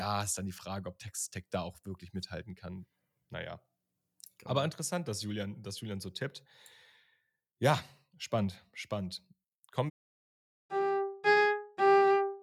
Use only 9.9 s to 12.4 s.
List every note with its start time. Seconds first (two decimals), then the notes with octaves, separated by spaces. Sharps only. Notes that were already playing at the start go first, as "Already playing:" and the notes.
10.71 G4
11.25 G#4
11.79 G4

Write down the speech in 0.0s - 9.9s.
da ist dann die Frage, ob Texas Tech da auch wirklich mithalten kann. Naja. Genau. Aber interessant, dass Julian, dass Julian so tippt. Ja, spannend, spannend. Kommen